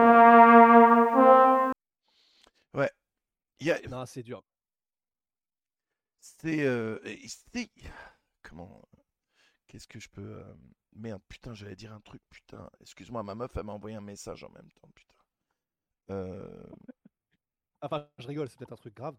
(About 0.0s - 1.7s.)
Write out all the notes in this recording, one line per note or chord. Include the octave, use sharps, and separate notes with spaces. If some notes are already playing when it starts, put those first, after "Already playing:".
Already playing: A#3
C4